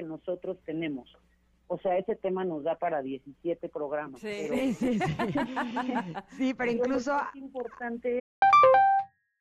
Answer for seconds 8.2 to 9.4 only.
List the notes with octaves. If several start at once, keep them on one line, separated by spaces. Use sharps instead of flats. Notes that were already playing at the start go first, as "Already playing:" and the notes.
G5
D6
C5
G5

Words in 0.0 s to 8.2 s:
nosotros tenemos. O sea, ese tema nos da para 17 programas. Sí. pero- Sí, sí, sí. Sí, pero lo incluso... más importante